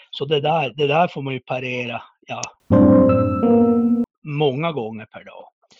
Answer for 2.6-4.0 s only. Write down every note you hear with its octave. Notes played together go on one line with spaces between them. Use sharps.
F#2 A2 G3 C4 D4 C5
E6
A#3 B3